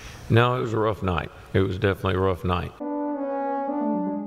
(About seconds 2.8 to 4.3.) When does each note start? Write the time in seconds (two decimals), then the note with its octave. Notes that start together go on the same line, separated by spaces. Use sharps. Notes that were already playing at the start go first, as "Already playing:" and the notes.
Already playing: B3 D4
3.15 C#4
3.67 B3 D4
3.80 A3
3.94 F#3
4.06 G#3